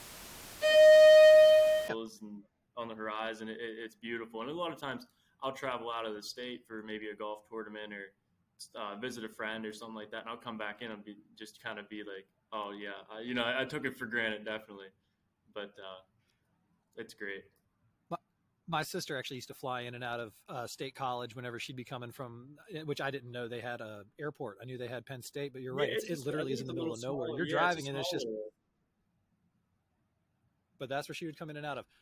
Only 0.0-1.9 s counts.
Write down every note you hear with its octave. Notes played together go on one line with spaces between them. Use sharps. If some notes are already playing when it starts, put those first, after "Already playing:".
D#5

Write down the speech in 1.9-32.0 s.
hills and on the horizon, it- it's beautiful. And a lot of times, I'll travel out of the state for maybe a golf tournament or uh, visit a friend or something like that, and I'll come back in and be just kind of be like, oh yeah, I, you know, I, I took it for granted, definitely, but uh, it's great. My sister actually used to fly in and out of uh, State College whenever she'd be coming from, which I didn't know they had a airport. I knew they had Penn State, but you're right. Yeah, it's, it literally is in the middle of nowhere. smaller. You're Yeah, driving and it's just but that's where she would come in and out of.